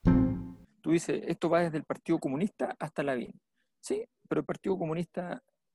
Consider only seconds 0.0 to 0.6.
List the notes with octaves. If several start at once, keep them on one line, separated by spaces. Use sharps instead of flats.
A#1 G#2 F3 C4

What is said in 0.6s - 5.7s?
tú dices, esto va desde el Partido Comunista hasta la BIN. Sí, pero el Partido Comunista